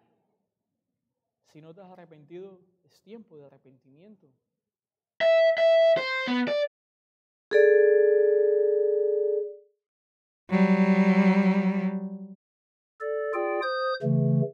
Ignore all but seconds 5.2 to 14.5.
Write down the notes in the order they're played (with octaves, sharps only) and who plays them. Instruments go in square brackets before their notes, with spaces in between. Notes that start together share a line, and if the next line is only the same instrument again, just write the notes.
[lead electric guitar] E5
E5
C5
B3
D5
[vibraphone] G#4 A4 D5
[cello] F#3 G3
[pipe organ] A4 D5
F4 G#4 D5 G5
C5 D#6 G6
C#3 E3 A3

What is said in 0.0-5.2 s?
Si no te has arrepentido, es tiempo de arrepentimiento.